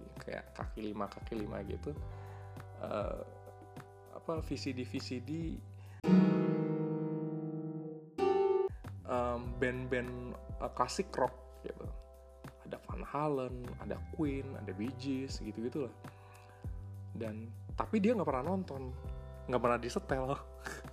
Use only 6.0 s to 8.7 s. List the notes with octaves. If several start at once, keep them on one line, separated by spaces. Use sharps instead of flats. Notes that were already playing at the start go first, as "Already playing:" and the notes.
D#3 E3 F#3 G#3 A3
F#4 G4 A4